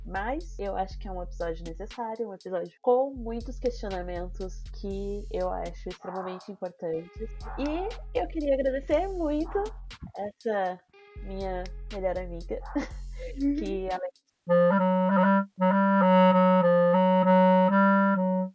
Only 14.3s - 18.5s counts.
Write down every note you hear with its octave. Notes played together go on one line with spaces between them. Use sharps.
F3
G3
F#3
G3
F#3
G3
F#3
G3
F#3
F#3
F3
F#3
F#3
G3
F#3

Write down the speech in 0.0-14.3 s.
mas eu acho que é um episódio necessário, um episódio com muitos questionamentos que eu acho extremamente importantes. E eu queria agradecer muito essa minha melhor amiga, que além